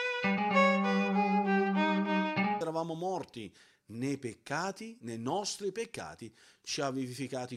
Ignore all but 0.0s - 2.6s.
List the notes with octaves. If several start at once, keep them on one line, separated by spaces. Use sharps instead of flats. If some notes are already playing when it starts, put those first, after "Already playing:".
Already playing: B4
G3
G#3
G3 C#5
B4
G#4
G4
D#4
D#4
G3
G#3